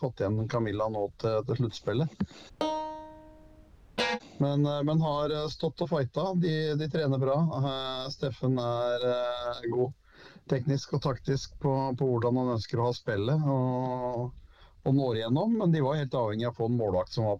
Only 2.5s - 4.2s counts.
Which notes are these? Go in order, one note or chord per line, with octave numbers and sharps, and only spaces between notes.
D#4
A#3 B4 G#5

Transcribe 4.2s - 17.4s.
Men, uh, men har stått og fighta. De, de trener bra. Uh, Steffen er god teknisk og taktisk på, på hvordan han ønsker å ha spillet. og og når igjennom, men de var helt avhengig av å få en målvakt som var